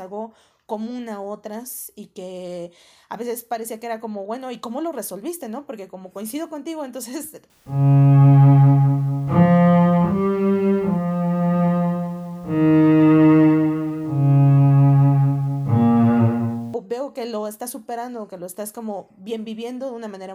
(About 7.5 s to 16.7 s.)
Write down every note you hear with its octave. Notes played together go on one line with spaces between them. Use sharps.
C#3
F3
G3
F3
D#3
C#3
A#2